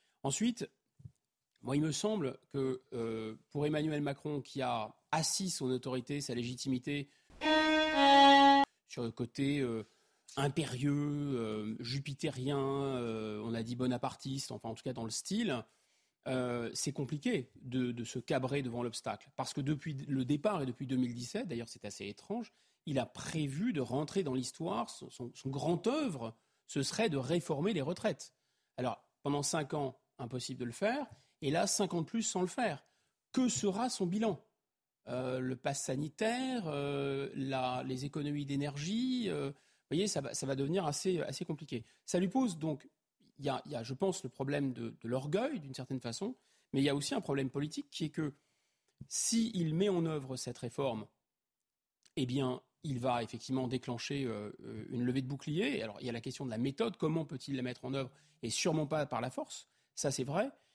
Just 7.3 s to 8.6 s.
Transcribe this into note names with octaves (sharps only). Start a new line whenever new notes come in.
D#4
C#4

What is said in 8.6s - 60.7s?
sur le côté euh, impérieux, euh, jupitérien, euh, on a dit bonapartiste, enfin en tout cas dans le style, c'est compliqué de, se cabrer devant l'obstacle. Parce que depuis le départ et depuis 2017, d'ailleurs c'est assez étrange, il a prévu de rentrer dans l'histoire, son, son, grand œuvre, ce serait de réformer les retraites. Alors pendant cinq ans, impossible de le faire, et là, cinq ans de plus sans le faire. Que sera son bilan? Euh, le pass sanitaire, euh, les économies d'énergie. Euh, vous voyez, ça va, devenir assez, compliqué. Ça lui pose donc, il y a, je pense, le problème de, l'orgueil d'une certaine façon, mais il y a aussi un problème politique qui est que s'il met en œuvre cette réforme, eh bien, il va effectivement déclencher une levée de bouclier. Alors, il y a la question de la méthode, comment peut-il la mettre en œuvre, et sûrement pas par la force, ça c'est vrai.